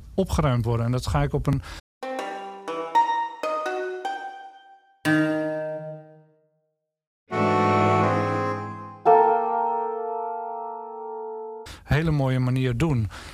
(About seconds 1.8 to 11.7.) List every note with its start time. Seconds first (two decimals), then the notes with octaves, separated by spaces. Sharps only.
2.03 C4
2.19 G3
2.68 E3
2.95 A#5
3.43 D#5
3.66 F#4
4.05 G5
5.05 D#3
7.31 G#2 E3 A3 D4 F#4
8.02 C4 G#4
9.05 A#3 A4 G5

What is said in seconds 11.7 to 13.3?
hele mooie manier doen.